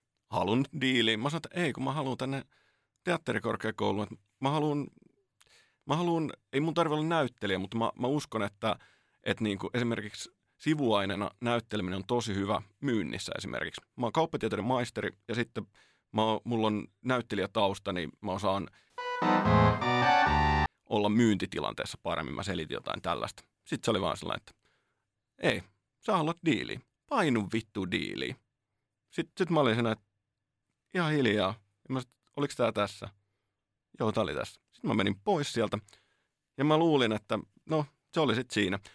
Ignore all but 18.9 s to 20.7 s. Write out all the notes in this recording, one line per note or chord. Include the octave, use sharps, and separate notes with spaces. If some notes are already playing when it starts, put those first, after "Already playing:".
B4
F3 G3 B3 D#4 A4
E2 A2 G#3 C5
B2 D5 A#5 D6
C#4 D5 F#5 G5 A5
D2 G4 A5 A#5